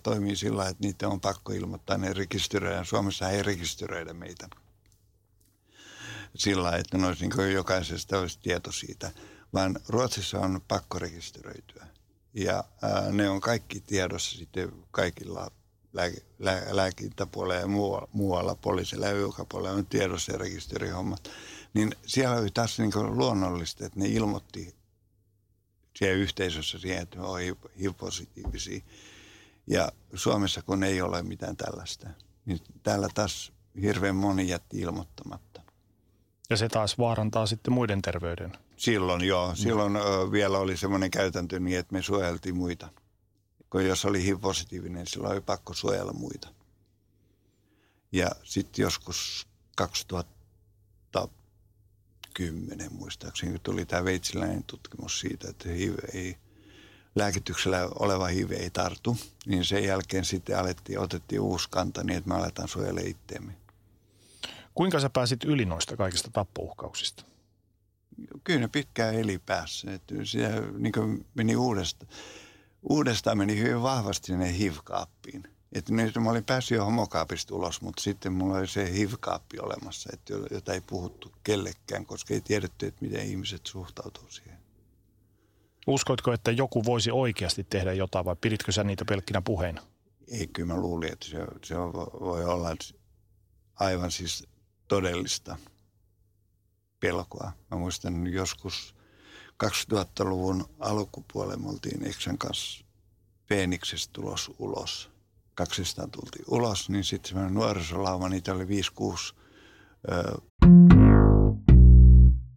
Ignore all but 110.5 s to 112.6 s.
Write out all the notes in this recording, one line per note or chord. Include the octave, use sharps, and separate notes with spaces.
F3
G#1
B1